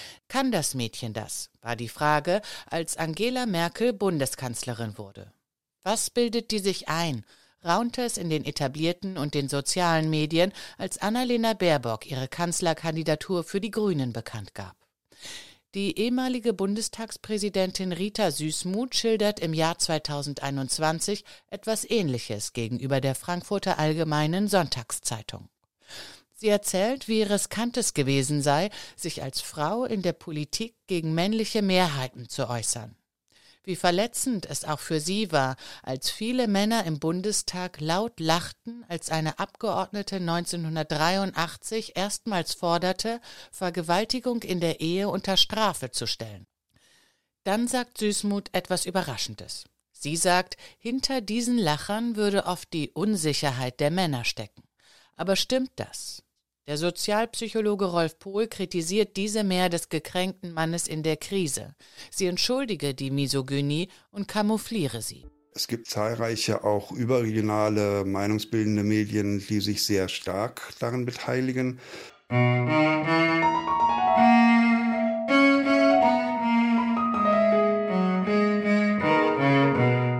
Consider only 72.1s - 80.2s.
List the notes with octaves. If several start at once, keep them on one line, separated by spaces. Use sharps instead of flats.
B2
D#3
E3
A#5
B5
C#6
A#5
G#5
F#5
E5
A#3 F#5
E5
C#4
C#4 E5
E5
F#5
B3 A#5
A#3
B5
D#6
G#3 D#6
D#5
E5
G#4
F#3
G#3 G#4
G#3
D#3 B4
A#4
G#4
A#4
C#3
G#4
A#4
B2 B4